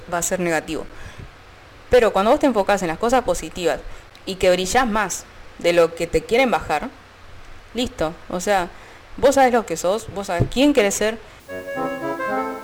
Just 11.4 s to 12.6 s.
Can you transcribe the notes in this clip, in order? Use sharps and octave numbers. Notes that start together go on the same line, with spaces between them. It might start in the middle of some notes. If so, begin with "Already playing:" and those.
F#2 C#5
C#5
C#3 E3 C4
C#5
C#3 E4
C5
G#3 C4
A4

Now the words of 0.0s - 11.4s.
va a ser negativo. Pero cuando vos te enfocas en las cosas positivas y que brillás más de lo que te quieren bajar, listo. O sea, vos sabes lo que sos, vos sabes quién querés ser